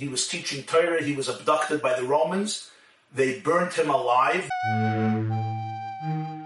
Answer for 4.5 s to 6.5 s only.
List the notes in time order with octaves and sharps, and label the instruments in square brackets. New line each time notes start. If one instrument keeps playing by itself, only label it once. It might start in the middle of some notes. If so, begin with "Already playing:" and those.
Already playing: [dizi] F#5
[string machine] A2
[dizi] G5
[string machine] D#3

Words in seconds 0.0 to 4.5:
He was teaching Torah. He was abducted by the Romans. They burnt him alive.